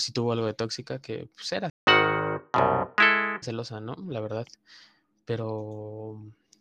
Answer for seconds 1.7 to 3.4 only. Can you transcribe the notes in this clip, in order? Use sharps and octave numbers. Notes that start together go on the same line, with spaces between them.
G#1 D#3 F#4 F#5
C2 F#2 B2
G#3 E4 A4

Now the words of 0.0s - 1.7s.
sí tuvo algo de tóxica que pues era